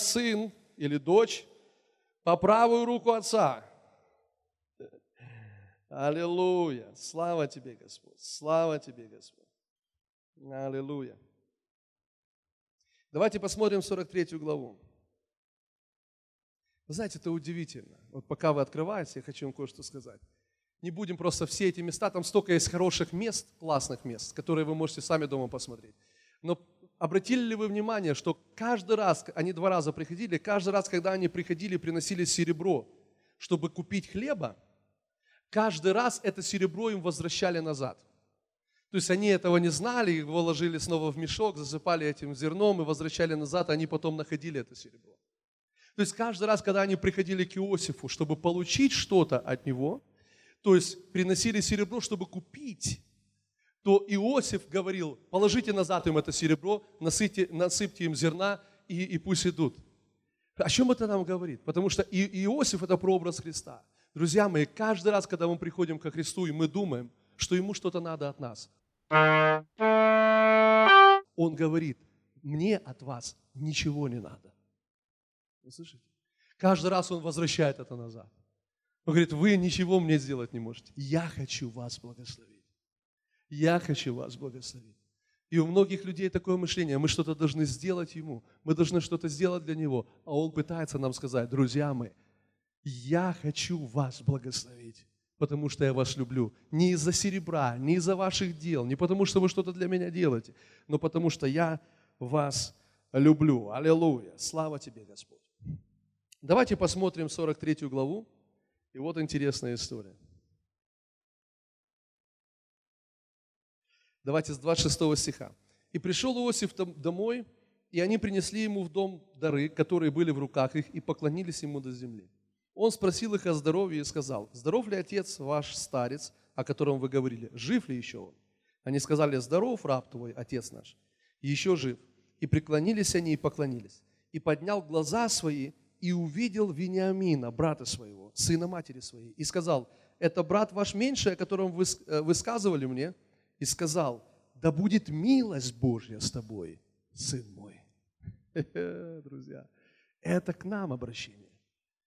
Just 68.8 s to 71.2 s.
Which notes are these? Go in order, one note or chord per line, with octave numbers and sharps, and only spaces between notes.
D#3
A3
G4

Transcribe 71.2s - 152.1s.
Он говорит, мне от вас ничего не надо. Вы слышите? Каждый раз Он возвращает это назад. Он говорит, вы ничего мне сделать не можете. Я хочу вас благословить. Я хочу вас благословить. И у многих людей такое мышление, мы что-то должны сделать ему, мы должны что-то сделать для него, а он пытается нам сказать, друзья мои, я хочу вас благословить, потому что я вас люблю. Не из-за серебра, не из-за ваших дел, не потому что вы что-то для меня делаете, но потому что я вас люблю. Аллилуйя. Слава тебе, Господь. Давайте посмотрим 43 главу. И вот интересная история. Давайте с 26 стиха. «И пришел Иосиф домой, и они принесли ему в дом дары, которые были в руках их, и поклонились ему до земли. Он спросил их о здоровье и сказал, «Здоров ли отец ваш старец, о котором вы говорили? Жив ли еще он?» Они сказали, «Здоров, раб твой, отец наш, еще жив». И преклонились они и поклонились. И поднял глаза свои и увидел Вениамина, брата своего, сына матери своей, и сказал, «Это брат ваш меньший, о котором вы э, высказывали мне?» И сказал, да будет милость Божья с тобой, сын мой. Друзья, это к нам обращение.